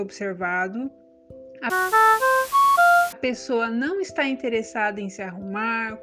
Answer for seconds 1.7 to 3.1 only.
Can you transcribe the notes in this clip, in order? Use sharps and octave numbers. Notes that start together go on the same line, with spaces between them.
F#4
A4
C5
C#6
F5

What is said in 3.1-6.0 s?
pessoa não está interessada em se arrumar,